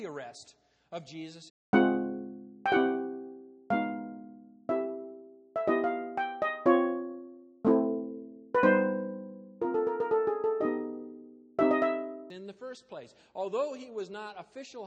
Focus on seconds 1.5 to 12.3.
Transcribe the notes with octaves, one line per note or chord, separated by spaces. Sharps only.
G#3 C4 F4 F#5
G5
C4 E4 G4 F#5
G#3 B3 D#4 F5
C4 E4 G4 E5
E5
B3 E4 G4 D#5
F5
G5
D#5
C4 F4 C#5
A3 C4 E4
B4
G3 B3 D#4 C5
C4 F4 A#4
A4
A#4
A#4
A4
G#4
A4
B3 D#4 G4 D#5
C4 D#4 G4 E5
D#5
E5